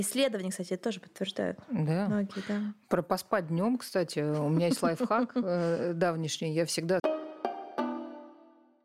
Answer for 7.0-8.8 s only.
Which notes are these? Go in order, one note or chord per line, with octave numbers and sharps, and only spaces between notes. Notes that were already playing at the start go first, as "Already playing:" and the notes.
D#4 D#5
F5 G5
B3 D4 E4